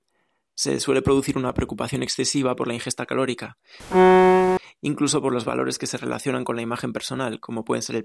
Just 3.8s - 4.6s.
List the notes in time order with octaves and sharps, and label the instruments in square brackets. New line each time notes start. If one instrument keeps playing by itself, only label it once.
[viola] F#3